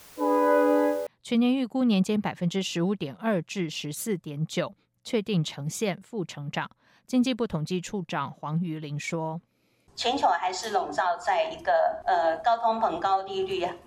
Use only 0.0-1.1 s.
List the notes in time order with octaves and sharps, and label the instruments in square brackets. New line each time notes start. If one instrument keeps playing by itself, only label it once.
[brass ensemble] D4 G#4 B4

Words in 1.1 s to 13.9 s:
全年预估年减百分之十五点二至十四点九，确定呈现负成长。经济部统计处长黄瑜林说。全球还是笼罩在一个呃高通膨、高利率，